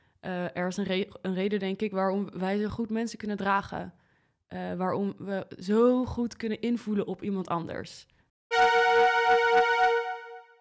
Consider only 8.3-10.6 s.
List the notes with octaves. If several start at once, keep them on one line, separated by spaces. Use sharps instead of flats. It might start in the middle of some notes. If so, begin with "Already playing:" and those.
A#4 F#5